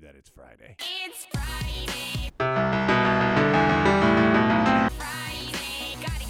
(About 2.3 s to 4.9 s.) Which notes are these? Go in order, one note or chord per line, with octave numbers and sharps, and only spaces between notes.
C3
C2
C2
B2
C2
C2
D3
E2
E2
G3
A2
A2
B2
B1
C4